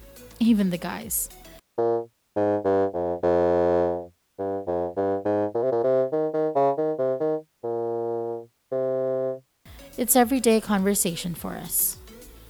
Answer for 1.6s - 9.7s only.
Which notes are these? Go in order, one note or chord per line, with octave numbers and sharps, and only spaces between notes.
A#2
G#2
G2
F2
F2
G2
F2
G2
G#2
A#2
C3
A#2
C3
D#3
D#3
C#3
D#3
C3
D#3
A#2
C3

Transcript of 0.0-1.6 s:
Even the guys.